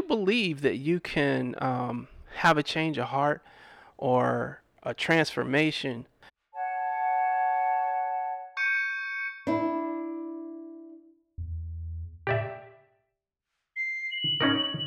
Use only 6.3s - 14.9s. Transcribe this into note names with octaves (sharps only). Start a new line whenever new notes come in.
C#5 F#5 A5
C#6 G6 C#7 D#7
D4 E4
E2
G4 D5 E5
C7
F#7
C#4 D#4 A#4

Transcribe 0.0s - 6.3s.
believe that you can um, have a change of heart or a transformation